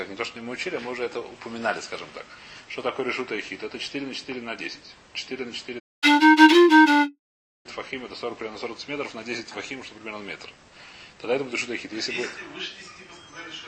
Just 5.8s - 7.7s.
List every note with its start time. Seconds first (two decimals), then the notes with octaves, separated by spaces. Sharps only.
6.03 D4
6.20 D#4
6.36 D#4
6.49 D#4
6.53 F4
6.69 D#4
6.86 D4